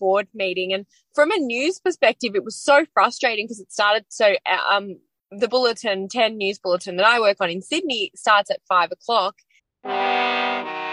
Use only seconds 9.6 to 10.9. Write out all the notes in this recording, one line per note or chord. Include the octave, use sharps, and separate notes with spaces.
C3 D#3 G3 B3
D#3 F#3